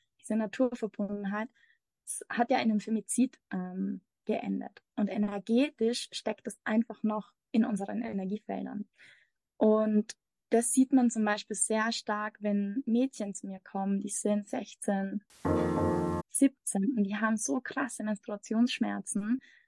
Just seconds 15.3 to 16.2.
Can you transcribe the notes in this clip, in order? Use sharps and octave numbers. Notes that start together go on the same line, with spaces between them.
F2 D#3 A#3
F2 D#3 A#3